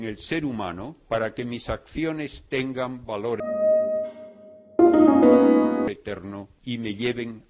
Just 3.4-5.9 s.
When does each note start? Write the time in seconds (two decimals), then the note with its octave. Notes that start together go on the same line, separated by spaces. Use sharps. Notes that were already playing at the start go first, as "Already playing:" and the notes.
Already playing: D#5
4.79 F4
4.93 D#4
5.07 C#4
5.22 B3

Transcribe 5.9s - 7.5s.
eterno y me lleven